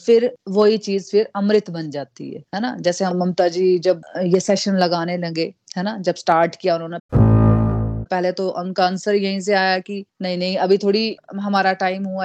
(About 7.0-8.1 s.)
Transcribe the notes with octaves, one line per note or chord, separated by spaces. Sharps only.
A1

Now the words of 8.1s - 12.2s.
पहले तो उनका आंसर यहीं से आया कि नहीं नहीं, अभी थोड़ी हमारा टाइम हुआ